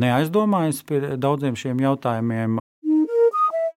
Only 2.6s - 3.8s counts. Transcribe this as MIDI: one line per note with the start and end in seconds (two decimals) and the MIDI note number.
2.84 3.03 63
3.06 3.28 70
3.32 3.49 87
3.51 3.66 76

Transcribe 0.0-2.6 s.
neaizdomājis par daudziem šiem jautājumiem